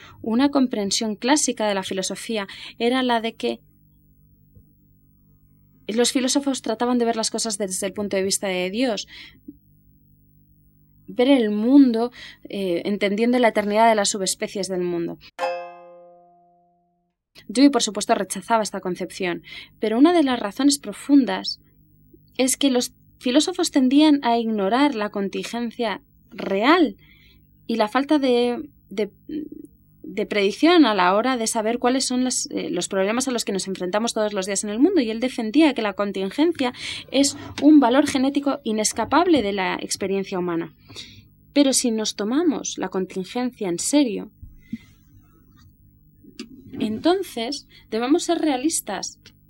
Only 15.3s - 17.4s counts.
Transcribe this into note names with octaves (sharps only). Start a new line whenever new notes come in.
F3 C5 G#5